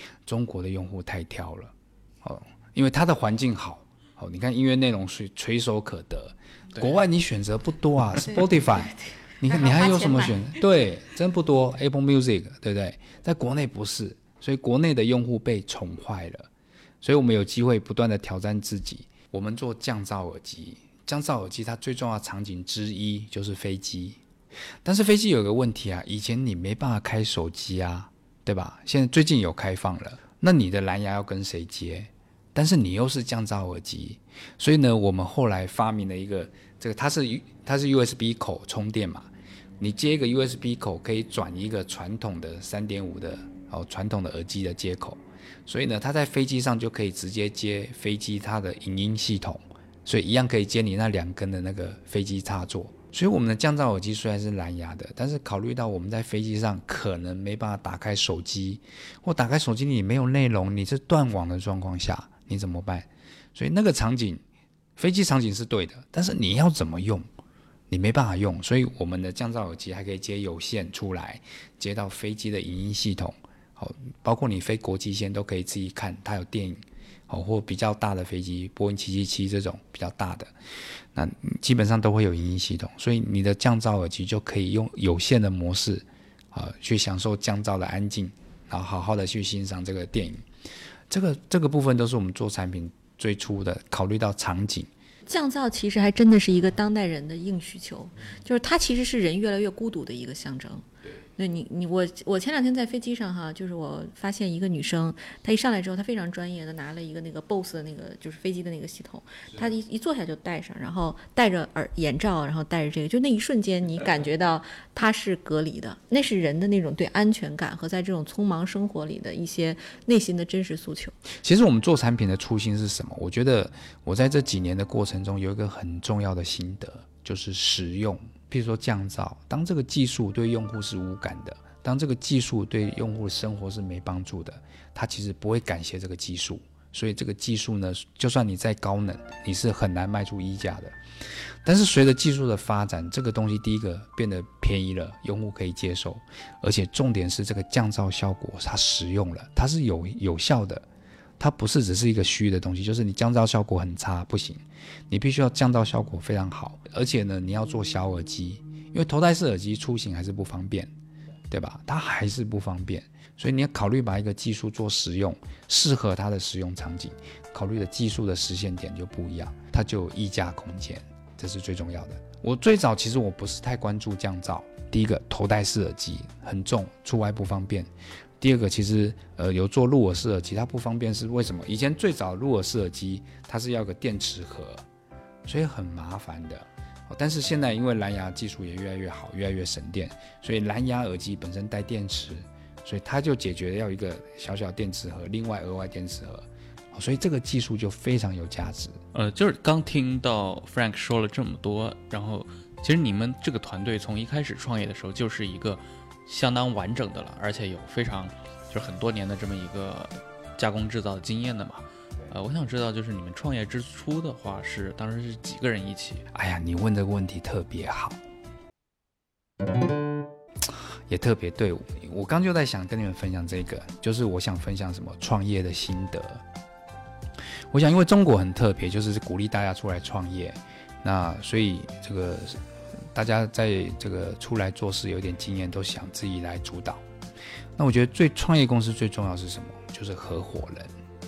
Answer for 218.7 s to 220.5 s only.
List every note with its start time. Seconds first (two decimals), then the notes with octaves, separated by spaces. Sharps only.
219.60 G2
219.67 F#2
219.74 B2
219.81 F3
219.89 D3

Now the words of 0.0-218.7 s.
中国的用户太挑了，哦，因为它的环境好，哦，你看音乐内容是垂手可得，国外你选择不多啊， Spotify。你看，你还有什么选？对，真不多。Apple Music，对不对？在国内不是，所以国内的用户被宠坏了。所以我们有机会不断的挑战自己。我们做降噪耳机，降噪耳机它最重要场景之一就是飞机。但是飞机有个问题啊，以前你没办法开手机啊，对吧？现在最近有开放了。那你的蓝牙要跟谁接？但是你又是降噪耳机，所以呢，我们后来发明了一个 这个，它是它是 USB 口充电嘛，你接一个 USB 口可以转一个传统的三点五的 哦传统的耳机的接口，所以呢，它在飞机上就可以直接接飞机它的影音系统，所以一样可以接你那两根的那个飞机插座。所以我们的降噪耳机虽然是蓝牙的，但是考虑到我们在飞机上可能没办法打开手机，或打开手机你没有内容，你是断网的状况下，你怎么办？所以那个场景，飞机场景是对的，但是你要怎么用，你没办法用。所以我们的降噪耳机还可以接有线出来，接到飞机的影音系统，好，包括你飞国际线都可以自己看，它有电影。哦，或比较大的飞机，波音七七七这种比较大的，那基本上都会有影音系统，所以你的降噪耳机就可以用有线的模式，啊，去享受降噪的安静，然后好好的去欣赏这个电影。这个这个部分都是我们做产品最初的考虑到场景。降噪其实还真的是一个当代人的硬需求，就是它其实是人越来越孤独的一个象征。对你，你我我前两天在飞机上哈，就是我发现一个女生，她一上来之后，她非常专业的拿了一个那个 BOSS 的那个就是飞机的那个系统，她一一坐下就戴上，然后戴着耳眼罩，然后戴着这个，就那一瞬间你感觉到她是隔离的，那是人的那种对安全感和在这种匆忙生活里的一些内心的真实诉求。其实我们做产品的初心是什么？我觉得我在这几年的过程中有一个很重要的心得，就是实用。譬如说降噪，当这个技术对用户是无感的，当这个技术对用户的生活是没帮助的，他其实不会感谢这个技术。所以这个技术呢，就算你再高能，你是很难卖出溢价的。但是随着技术的发展，这个东西第一个变得便宜了，用户可以接受，而且重点是这个降噪效果它实用了，它是有有效的。它不是只是一个虚的东西，就是你降噪效果很差不行，你必须要降噪效果非常好，而且呢，你要做小耳机，因为头戴式耳机出行还是不方便，对吧？它还是不方便，所以你要考虑把一个技术做实用，适合它的使用场景，考虑的技术的实现点就不一样，它就有溢价空间，这是最重要的。我最早其实我不是太关注降噪，第一个头戴式耳机很重，出外不方便。第二个其实，呃，有做入耳式耳机，它不方便是为什么？以前最早入耳式耳机，它是要个电池盒，所以很麻烦的。但是现在因为蓝牙技术也越来越好，越来越省电，所以蓝牙耳机本身带电池，所以它就解决要一个小小电池盒，另外额外电池盒，所以这个技术就非常有价值。呃，就是刚听到 Frank 说了这么多，然后 其实你们这个团队从一开始创业的时候就是一个。相当完整的了，而且有非常就是很多年的这么一个加工制造的经验的嘛。呃，我想知道，就是你们创业之初的话，是当时是几个人一起？哎呀，你问这个问题特别好，